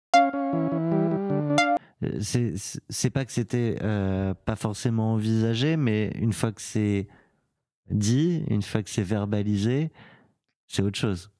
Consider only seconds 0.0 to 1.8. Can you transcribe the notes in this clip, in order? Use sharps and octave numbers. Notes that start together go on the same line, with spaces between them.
C#4 F5
C#4
E3
E3
G3
G3
D3
D4
F5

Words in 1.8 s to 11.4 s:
euh, c'est pas que c'était euh, pas forcément envisagé, mais une fois que c'est dit, une fois que c'est verbalisé, c'est autre chose.